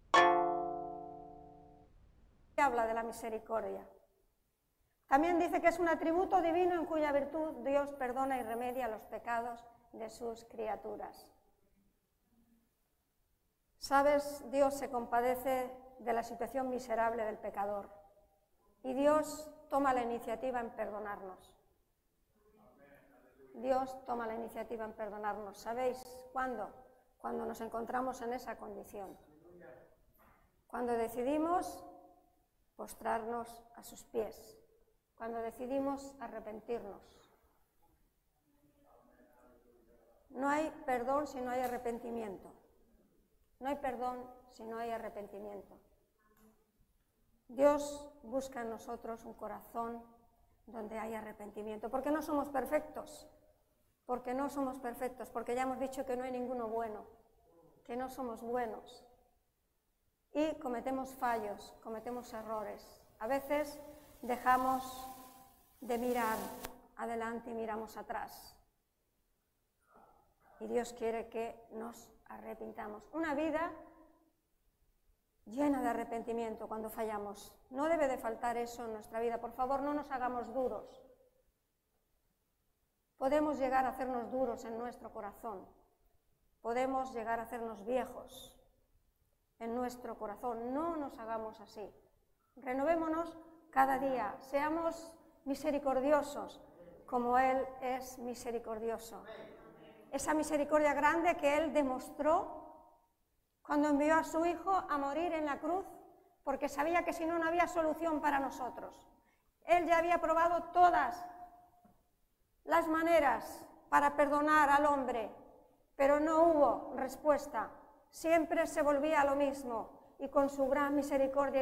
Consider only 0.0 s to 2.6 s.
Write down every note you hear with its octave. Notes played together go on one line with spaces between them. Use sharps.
D3 F3 C#6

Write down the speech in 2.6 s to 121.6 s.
habla de la misericordia. También dice que es un atributo divino en cuya virtud Dios perdona y remedia los pecados de sus criaturas. Sabes, Dios se compadece de la situación miserable del pecador y Dios toma la iniciativa en perdonarnos. Dios toma la iniciativa en perdonarnos. ¿Sabéis cuándo? Cuando nos encontramos en esa condición. Cuando decidimos postrarnos a sus pies cuando decidimos arrepentirnos. No hay perdón si no hay arrepentimiento. No hay perdón si no hay arrepentimiento. Dios busca en nosotros un corazón donde hay arrepentimiento, porque no somos perfectos, porque no somos perfectos, porque ya hemos dicho que no hay ninguno bueno, que no somos buenos. Y cometemos fallos, cometemos errores. A veces dejamos de mirar adelante y miramos atrás. Y Dios quiere que nos arrepintamos. Una vida llena de arrepentimiento cuando fallamos. No debe de faltar eso en nuestra vida. Por favor, no nos hagamos duros. Podemos llegar a hacernos duros en nuestro corazón. Podemos llegar a hacernos viejos en nuestro corazón. No nos hagamos así. Renovémonos cada día. Seamos misericordiosos, como Él es misericordioso. Esa misericordia grande que Él demostró cuando envió a su Hijo a morir en la cruz, porque sabía que si no, no había solución para nosotros. Él ya había probado todas las maneras para perdonar al hombre, pero no hubo respuesta. Siempre se volvía a lo mismo y con su gran misericordia